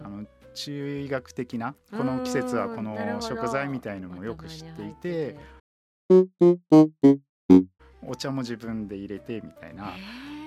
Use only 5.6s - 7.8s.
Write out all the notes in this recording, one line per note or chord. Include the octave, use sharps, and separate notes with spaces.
F#3
F3
D#3
C#3
F#2